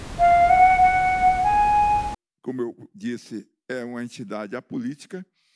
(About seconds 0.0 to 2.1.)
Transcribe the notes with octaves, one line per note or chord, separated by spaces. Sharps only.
F5
F#5
F#5
G#5